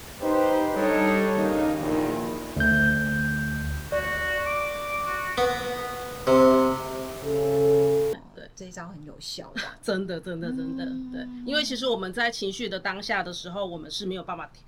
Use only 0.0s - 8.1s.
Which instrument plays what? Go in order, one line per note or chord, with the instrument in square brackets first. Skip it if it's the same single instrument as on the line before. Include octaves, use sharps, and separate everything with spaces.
[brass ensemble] D#4 G4 B4 C5
G3 D4 D#4 A4 C#5
D#2 C#3 A#3 D#4
A#1 E2 A#2 D#3
[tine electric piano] D2 G6
[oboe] F#4 [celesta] D5
[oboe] D6
F#4
[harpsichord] B3
C3
[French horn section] C#3 A4